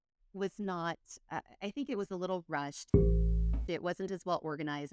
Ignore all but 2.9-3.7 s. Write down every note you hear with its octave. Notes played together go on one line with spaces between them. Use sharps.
A1